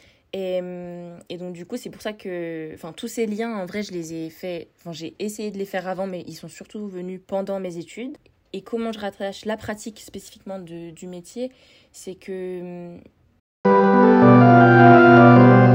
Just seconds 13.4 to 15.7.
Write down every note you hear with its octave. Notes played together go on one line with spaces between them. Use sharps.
G3 B4
B4
B3
A4
B2 D5
F5
F4
G5
B3 F5
E5
F5
B2
D5
G3 C5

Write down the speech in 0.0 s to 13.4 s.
Et, et donc du coup, c'est pour ça que tous ces liens, en vrai, je les ai fait, enfin, j'ai essayé de les faire avant, mais ils sont surtout venus pendant mes études. Et comment je rattache la pratique spécifiquement de, du métier, c'est que